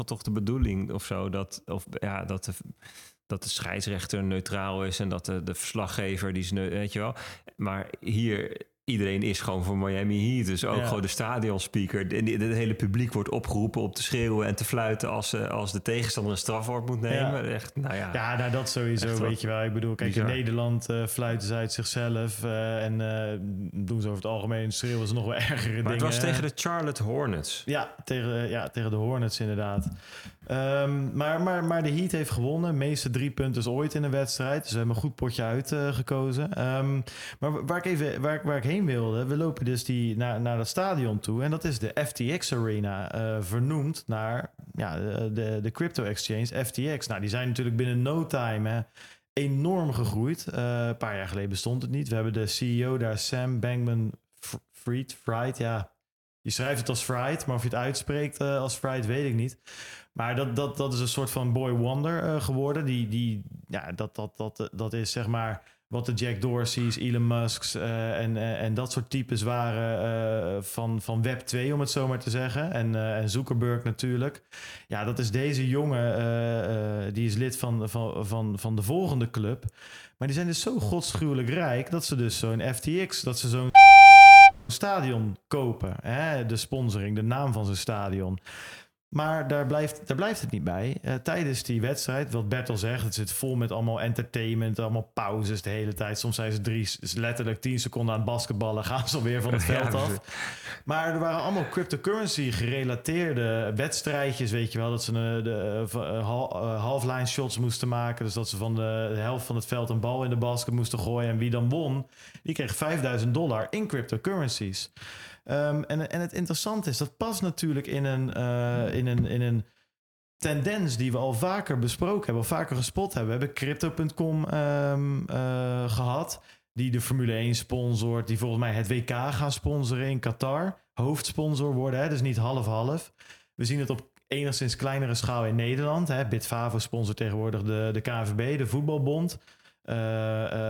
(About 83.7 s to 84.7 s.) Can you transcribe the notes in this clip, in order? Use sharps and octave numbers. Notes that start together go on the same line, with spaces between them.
G5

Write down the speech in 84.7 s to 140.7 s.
stadion kopen. Hè? De sponsoring, de naam van zijn stadion. Maar daar blijft, daar blijft het niet bij. Uh, tijdens die wedstrijd, wat Bert al zegt, het zit vol met allemaal entertainment, allemaal pauzes de hele tijd. Soms zijn ze drie, letterlijk tien seconden aan het basketballen, gaan ze alweer van het veld Ja, af. Maar er waren allemaal cryptocurrency gerelateerde wedstrijdjes, weet je wel. Dat ze een, de, uh, half-line shots moesten maken. Dus dat ze van de, de helft van het veld een bal in de basket moesten gooien. En wie dan won, die kreeg 5000 dollar in cryptocurrencies. Um, en, en het interessante is, dat past natuurlijk in een, uh, in een, in een tendens die we al vaker besproken hebben, of vaker gespot hebben. We hebben crypto.com um, uh, gehad, die de Formule 1 sponsort, die volgens mij het WK gaan sponsoren in Qatar, hoofdsponsor worden, hè? dus niet half-half. We zien het op enigszins kleinere schaal in Nederland. Hè? Bitfavo sponsort tegenwoordig de, de KNVB, de voetbalbond. Uh, uh,